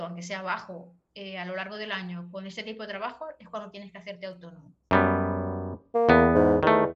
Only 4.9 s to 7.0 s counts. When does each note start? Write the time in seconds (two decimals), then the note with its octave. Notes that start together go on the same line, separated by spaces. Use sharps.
4.91 F#2 G3 B3
5.94 A#3
6.09 E2 B3
6.35 G#2
6.63 E2 D#3 A3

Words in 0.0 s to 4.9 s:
aunque sea bajo, eh, a lo largo del año con este tipo de trabajo es cuando tienes que hacerte autónomo.